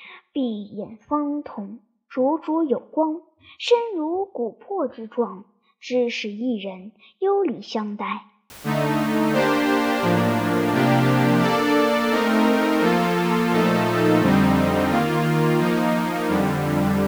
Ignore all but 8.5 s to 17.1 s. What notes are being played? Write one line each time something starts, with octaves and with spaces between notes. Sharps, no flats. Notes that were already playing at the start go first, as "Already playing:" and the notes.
D3 A3 D#4
A#3 D4 G4 C5
A2 F3 A#3 D4
C3 F3 A#3 D4 G4
A#3 D4 A4 D5
A3 C4 D#4 A#4
F3 A#3 F4 A4
A#2 F3 A3 D#4 A4
F2 D3 G3 C4 D#4
D#3 A#3 F4
F3 A#3 D#4
F2 D3 G3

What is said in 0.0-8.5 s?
闭眼方瞳，灼灼有光，身如琥珀之状，知是一人，优礼相待。